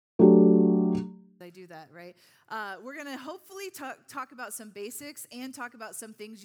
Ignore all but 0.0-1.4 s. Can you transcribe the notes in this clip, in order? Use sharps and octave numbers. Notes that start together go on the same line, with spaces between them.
F#3 A3 D4 G4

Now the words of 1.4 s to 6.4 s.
I do that, right? Uh, we're going to hopefully talk, talk about some basics and talk about some things